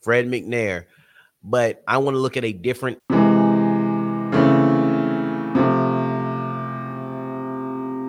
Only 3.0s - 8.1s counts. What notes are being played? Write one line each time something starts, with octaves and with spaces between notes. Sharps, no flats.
C3 E3 G#3
C#3 E3 A3 C4
C3 F3 A3